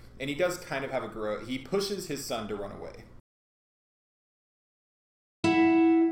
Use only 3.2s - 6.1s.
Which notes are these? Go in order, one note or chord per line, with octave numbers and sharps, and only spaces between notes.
E4 E5 F#5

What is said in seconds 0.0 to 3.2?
and he does kind of have a growth. He pushes his son to run away,